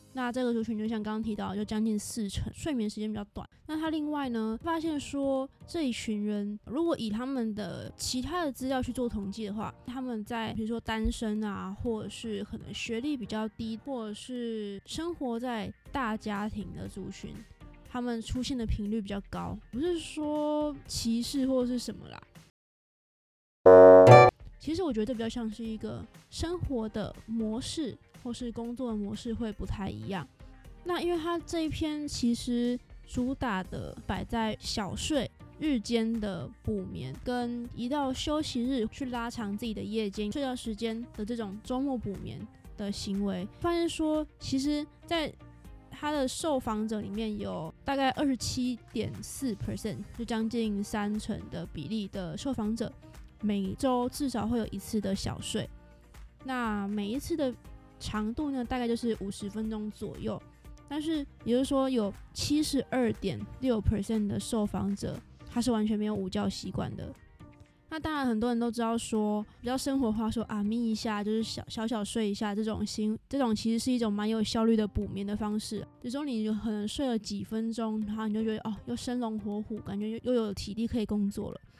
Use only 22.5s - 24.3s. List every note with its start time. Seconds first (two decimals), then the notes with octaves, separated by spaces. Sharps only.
23.66 F#2
24.07 B2 D5